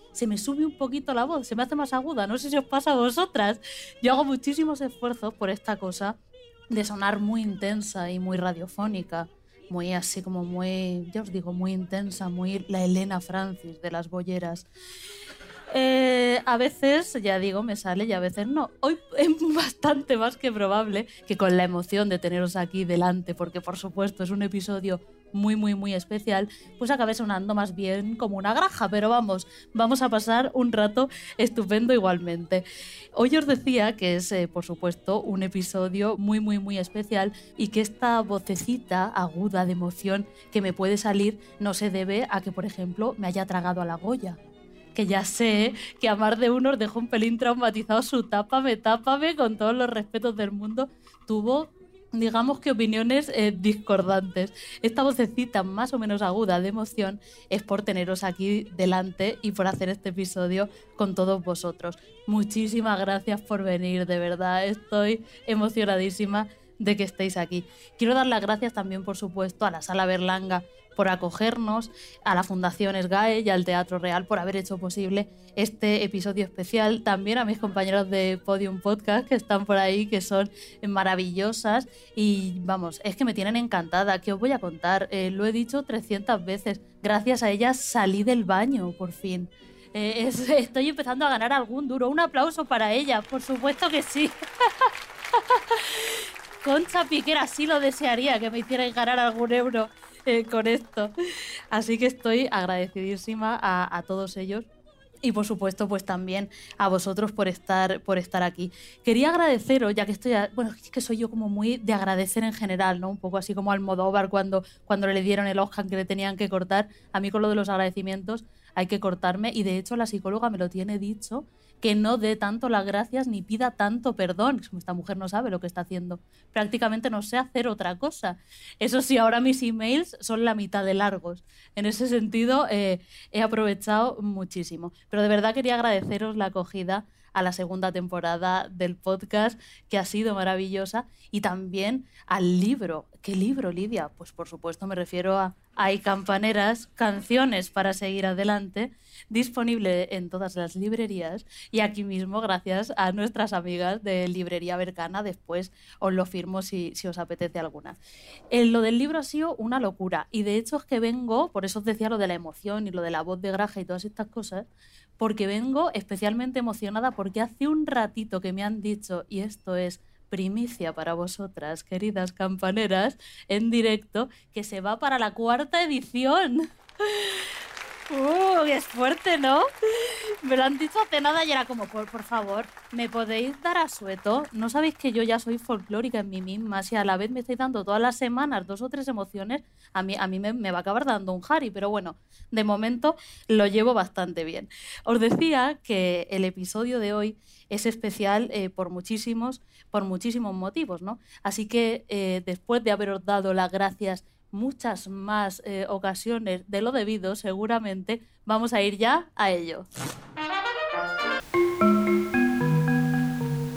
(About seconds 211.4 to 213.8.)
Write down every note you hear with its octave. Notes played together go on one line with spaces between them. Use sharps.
F4
G#3
F4
B3
D#3
B3
B3
D3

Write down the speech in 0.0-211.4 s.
se me sube un poquito la voz, se me hace más aguda. No sé si os pasa a vosotras. Yo hago muchísimos esfuerzos por esta cosa de sonar muy intensa y muy radiofónica. Muy así como muy, ya os digo, muy intensa, muy la Elena Francis de las bolleras. Eh, a veces, ya digo, me sale y a veces no. Hoy es bastante más que probable que con la emoción de teneros aquí delante, porque por supuesto es un episodio muy, muy, muy especial, pues acabé sonando más bien como una granja, pero vamos, vamos a pasar un rato estupendo igualmente. Hoy os decía que es, eh, por supuesto, un episodio muy, muy, muy especial y que esta vocecita aguda de emoción que me puede salir no se debe a que, por ejemplo, me haya tragado a la Goya que ya sé que a más de uno os dejó un pelín traumatizado su tápame, tápame, con todos los respetos del mundo, tuvo digamos que opiniones eh, discordantes. Esta vocecita más o menos aguda de emoción es por teneros aquí delante y por hacer este episodio con todos vosotros. Muchísimas gracias por venir, de verdad, estoy emocionadísima de que estéis aquí. Quiero dar las gracias también, por supuesto, a la Sala Berlanga por acogernos, a la Fundación SGAE y al Teatro Real por haber hecho posible este episodio especial. También a mis compañeros de Podium Podcast que están por ahí, que son maravillosas. Y vamos, es que me tienen encantada. ¿Qué os voy a contar? Eh, lo he dicho 300 veces. Gracias a ellas salí del baño, por fin. Eh, es, estoy empezando a ganar algún duro. Un aplauso para ellas, por supuesto que sí. Concha Piquera sí lo desearía que me hicierais ganar algún euro eh, con esto. Así que estoy agradecidísima a, todos ellos. Y por supuesto, pues también a vosotros por estar, por estar aquí. Quería agradeceros, ya que estoy. A, bueno, es que soy yo como muy de agradecer en general, ¿no? Un poco así como al Modóvar cuando, cuando le dieron el Oscar que le tenían que cortar. A mí con lo de los agradecimientos hay que cortarme. Y de hecho, la psicóloga me lo tiene dicho que no dé tanto las gracias ni pida tanto perdón. Esta mujer no sabe lo que está haciendo. Prácticamente no sé hacer otra cosa. Eso sí, ahora mis emails son la mitad de largos. En ese sentido, eh, he aprovechado muchísimo. Pero de verdad quería agradeceros la acogida a la segunda temporada del podcast, que ha sido maravillosa, y también al libro. ¿Qué libro, Lidia? Pues por supuesto me refiero a Hay campaneras, canciones para seguir adelante, disponible en todas las librerías y aquí mismo gracias a nuestras amigas de Librería Bercana, después os lo firmo si, si os apetece alguna. En lo del libro ha sido una locura y de hecho es que vengo, por eso os decía lo de la emoción y lo de la voz de graja y todas estas cosas, porque vengo especialmente emocionada porque hace un ratito que me han dicho, y esto es primicia para vosotras, queridas campaneras, en directo, que se va para la cuarta edición. ¡Uh! ¡Es fuerte, ¿no? Me lo han dicho hace nada y era como, por, por favor, ¿me podéis dar a sueto? ¿No sabéis que yo ya soy folclórica en mí misma? Si a la vez me estáis dando todas las semanas dos o tres emociones, a mí, a mí me, me va a acabar dando un Harry, pero bueno, de momento lo llevo bastante bien. Os decía que el episodio de hoy es especial eh, por muchísimos, por muchísimos motivos, ¿no? Así que eh, después de haberos dado las gracias muchas más eh, ocasiones de lo debido, seguramente vamos a ir ya a ello.